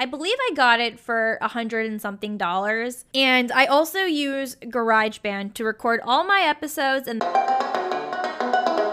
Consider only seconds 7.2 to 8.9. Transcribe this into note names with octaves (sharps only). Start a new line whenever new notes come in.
F3
G5
C4
C#4
F#3
D3
F#4
D#4
B3
F#5
E4
G#3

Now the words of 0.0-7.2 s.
believe I got it for a hundred and something dollars. And I also use GarageBand to record all my episodes, and